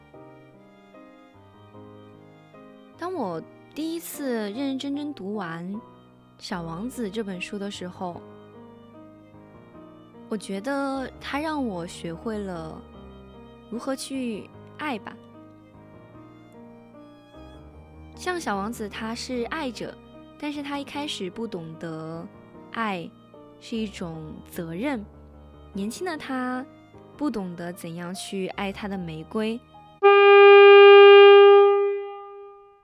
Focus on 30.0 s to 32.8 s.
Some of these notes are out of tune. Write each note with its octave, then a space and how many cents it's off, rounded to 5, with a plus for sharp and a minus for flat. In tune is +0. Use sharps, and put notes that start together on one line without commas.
G4 +45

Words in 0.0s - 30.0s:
当我第一次认认真真读完《小王子》这本书的时候，我觉得它让我学会了。如何去爱吧？像小王子，他是爱者，但是他一开始不懂得爱是一种责任。年轻的他不懂得怎样去爱他的玫瑰，